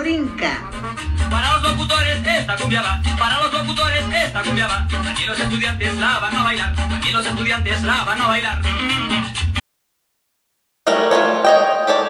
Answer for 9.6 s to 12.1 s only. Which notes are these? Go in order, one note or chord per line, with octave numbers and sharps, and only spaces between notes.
F#3 G3 A3 C#4 A#4
A3 C4 F4 C#5
C#5 D#5 G5
G4 A4 C#5 D5